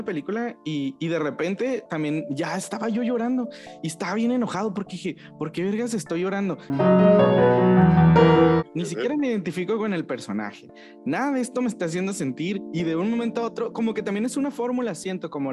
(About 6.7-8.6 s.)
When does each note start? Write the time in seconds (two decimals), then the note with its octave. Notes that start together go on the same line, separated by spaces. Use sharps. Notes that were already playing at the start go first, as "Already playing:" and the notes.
Already playing: C#3
6.79 F#3 D#5
6.99 G#3 D#5
7.18 B2 C#5
7.38 B2 B4
7.58 F#3
7.77 E2
7.97 E2
8.16 E3 A#4
8.35 E3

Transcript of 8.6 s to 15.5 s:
Ni siquiera me identifico con el personaje. Nada de esto me está haciendo sentir y de un momento a otro, como que también es una fórmula, siento, como